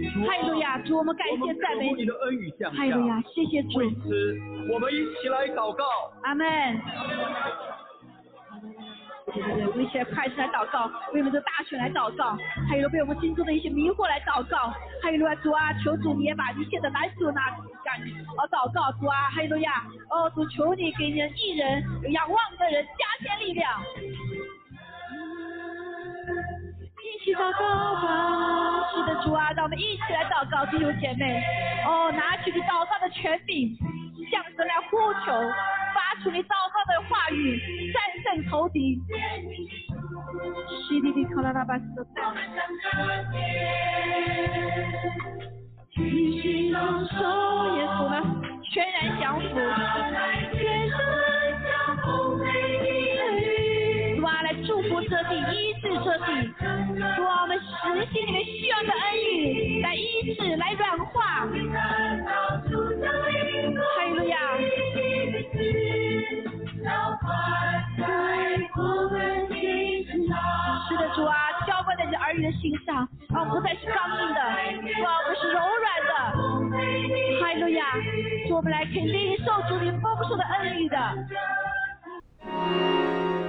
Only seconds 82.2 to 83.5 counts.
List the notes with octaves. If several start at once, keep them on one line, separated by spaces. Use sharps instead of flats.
F3 G#3 C#4 D#4 F#4 A#5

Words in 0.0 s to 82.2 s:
哈利路亚，主，我们感谢赞美你的恩雨降下。哈利路亚，谢谢主。为此，我们一起来祷告。阿门。对对对，我们一起来开始来祷告，为我们这大选来祷告，还有被我们心中的一些迷惑来祷告，还有主啊，求主你也把一切的难处拿干，哦祷告主啊，还有呀，哦主求你给人一人仰望的人加添力量，一起祷告吧，是的主啊，让我们一起来祷告，弟兄姐妹，哦拿起你祷告的权柄，向神来呼求，发出你祷告的话语，战胜仇敌。举起双手，耶稣呢，全然降服，天上降福美的恩雨，主啊，来祝福这地，医治彻底，主啊，我们实心里面需要的恩雨，来医治，来软化，哈利路亚。是的，主啊，浇灌在这儿女的心上，啊，不再是刚硬的，主啊，我们是柔软的。哈利路亚，主我们来肯定受主你丰盛的恩雨的。